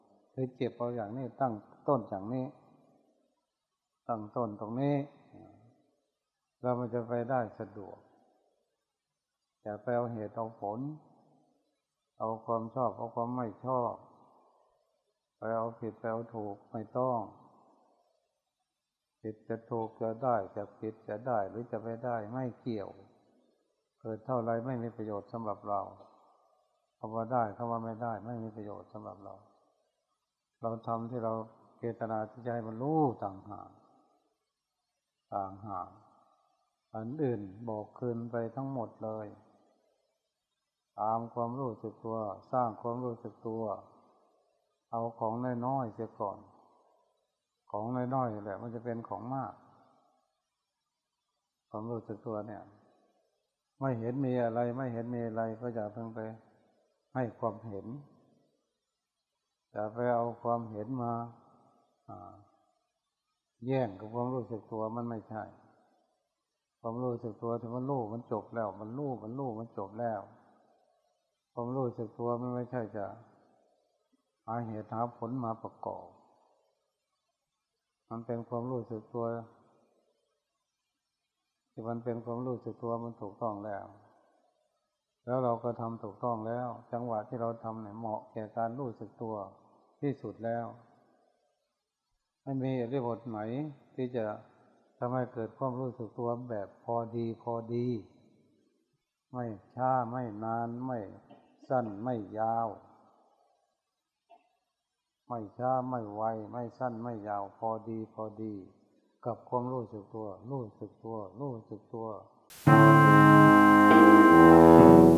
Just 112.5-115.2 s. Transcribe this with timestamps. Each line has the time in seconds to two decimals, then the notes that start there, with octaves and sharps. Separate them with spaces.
112.67 A2 D3 C4
113.03 G#2
113.91 A#3 E4 G4
114.31 E2
114.78 C3 F#3